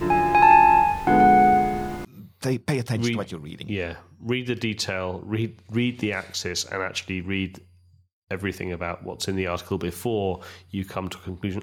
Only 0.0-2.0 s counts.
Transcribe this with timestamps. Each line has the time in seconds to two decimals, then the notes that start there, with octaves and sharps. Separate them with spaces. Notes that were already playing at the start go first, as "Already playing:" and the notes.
Already playing: F#2 D3 F3
0.10 G#5
0.35 G#5
0.42 A5
0.51 G#5
1.07 D3 F3 G#3 B3 F#5
1.20 F#5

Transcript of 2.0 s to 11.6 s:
they pay attention Read- to what you're reading. Yeah. Read the detail, read read the axis and actually read everything about what's in the article before you come to a conclusion.